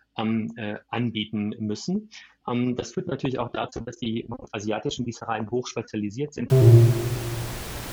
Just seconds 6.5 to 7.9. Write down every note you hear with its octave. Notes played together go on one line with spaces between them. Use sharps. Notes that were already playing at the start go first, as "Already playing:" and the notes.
C3
A2
A#2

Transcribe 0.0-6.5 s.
ähm, äh, anbieten müssen. Ähm, das führt natürlich auch dazu, dass die asiatischen Gießereien hochspezialisiert sind.